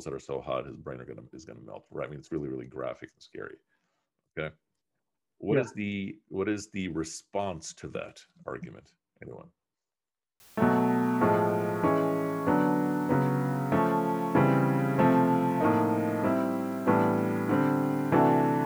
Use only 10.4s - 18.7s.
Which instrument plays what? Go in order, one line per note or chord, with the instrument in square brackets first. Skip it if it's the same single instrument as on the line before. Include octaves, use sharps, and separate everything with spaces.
[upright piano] B2 F#3 A3
A2 F3 G#3
E3 G#3 C#4
D3 F#3 B3 D4
C#3 F#3 B3
F3 A3 C#4
C#3 E3 G3 C4
C3 F3 A3 C4
A2 F3 A#3 D#4
G3 C4 E4
A2 E3 G3 B3 D4
D3 G3 C4
C3 E3 A3 D4 F#4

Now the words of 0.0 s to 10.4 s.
that are so hot his brain are going to is going to melt. Right? I mean, it's really really graphic and scary. Okay. What is Yeah. the what is the response to that argument? Anyone?